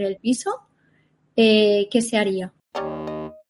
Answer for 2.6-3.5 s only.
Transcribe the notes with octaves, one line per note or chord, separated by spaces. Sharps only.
D#2 G3 C#4 D#4
D#5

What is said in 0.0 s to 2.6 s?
el piso, eh, ¿qué se haría?